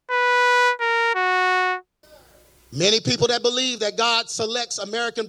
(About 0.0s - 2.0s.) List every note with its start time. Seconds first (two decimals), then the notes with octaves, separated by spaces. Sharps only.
0.11 B4
0.80 A#4
1.15 F#4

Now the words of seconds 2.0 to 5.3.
Many people that believe that God selects American